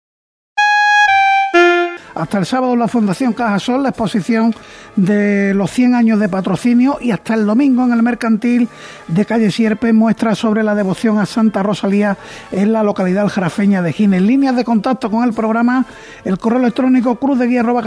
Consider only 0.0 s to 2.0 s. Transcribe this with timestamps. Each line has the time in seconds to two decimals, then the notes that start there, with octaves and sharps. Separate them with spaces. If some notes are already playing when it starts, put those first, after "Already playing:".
0.58 G#5
1.08 G5
1.54 F4